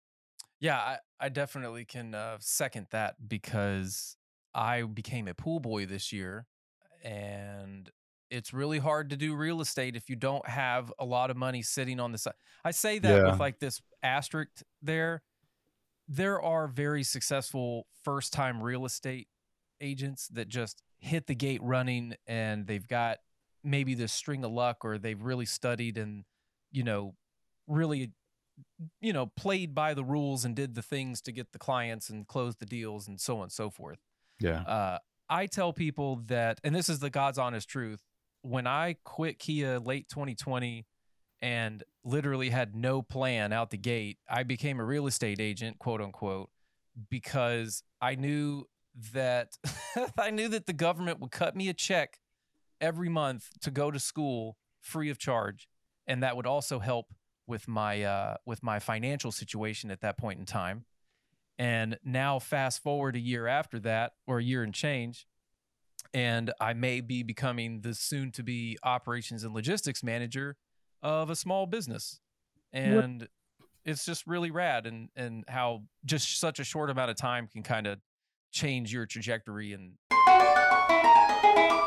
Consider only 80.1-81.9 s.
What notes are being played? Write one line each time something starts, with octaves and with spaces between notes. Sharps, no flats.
C6
F#4
D5
F#5
C#6
E4
A#5
G#5
D#5
G#4
E4
D6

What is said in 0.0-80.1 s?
Yeah, I, I definitely can uh, second that because I became a pool boy this year, and it's really hard to do real estate if you don't have a lot of money sitting on the side. I say that Yeah. with like this asterisk there. There are very successful first time real estate agents that just hit the gate running and they've got maybe this string of luck or they've really studied and, you know, really you know, played by the rules and did the things to get the clients and close the deals and so on and so forth. yeah Uh, I tell people that, and this is the God's honest truth. When I quit Kia late 2020 and literally had no plan out the gate, I became a real estate agent, quote unquote, because I knew that I knew that the government would cut me a check every month to go to school free of charge, and that would also help with my uh, with my financial situation at that point in time. And now, fast forward a year after that, or a year and change, and I may be becoming the soon to be operations and logistics manager of a small business. And it's just really rad and and how just such a short amount of time can kind of change your trajectory and